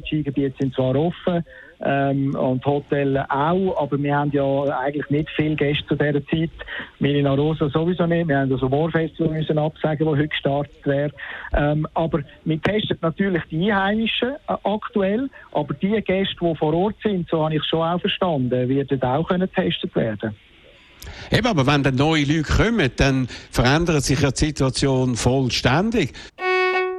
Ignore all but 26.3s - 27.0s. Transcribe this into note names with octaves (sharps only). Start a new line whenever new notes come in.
F#4